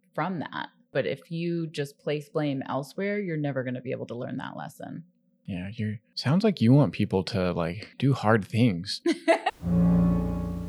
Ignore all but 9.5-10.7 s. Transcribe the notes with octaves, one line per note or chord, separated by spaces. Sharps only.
A#1 F2 A2 D3 C#4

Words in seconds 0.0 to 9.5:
from that. But if you just place blame elsewhere, you're never going to be able to learn that lesson. Yeah, you sounds like you want people to like do hard things.